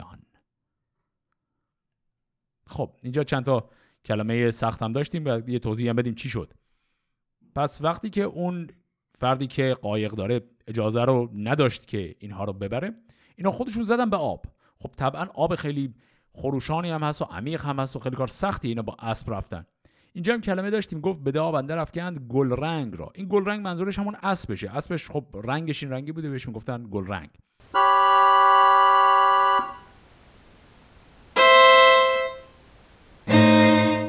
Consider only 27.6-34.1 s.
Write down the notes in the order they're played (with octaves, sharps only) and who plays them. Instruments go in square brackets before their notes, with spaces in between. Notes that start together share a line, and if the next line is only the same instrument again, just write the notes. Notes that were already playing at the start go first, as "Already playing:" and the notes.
[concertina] G4 C#5 B5 F6 F#6
[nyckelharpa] C5 E5
[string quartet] A2 D#4 C5